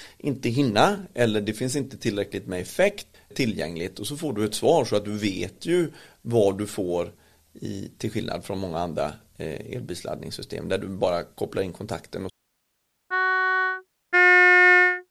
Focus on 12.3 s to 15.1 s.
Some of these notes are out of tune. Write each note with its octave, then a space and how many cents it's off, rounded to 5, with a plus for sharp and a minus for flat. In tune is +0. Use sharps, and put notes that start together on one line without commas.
F#4 +15
F#4 -45